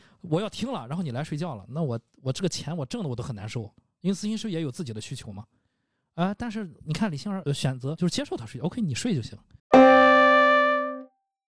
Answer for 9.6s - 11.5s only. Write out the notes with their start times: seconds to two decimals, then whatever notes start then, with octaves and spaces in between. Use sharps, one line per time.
9.74 C4 D5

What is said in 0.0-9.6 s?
我要听了，然后你来睡觉了，那我我这个钱我挣的我都很难受，因为咨询师也有自己的需求嘛。啊、但是你看李星儿选择就是接受他睡，OK，你睡就行。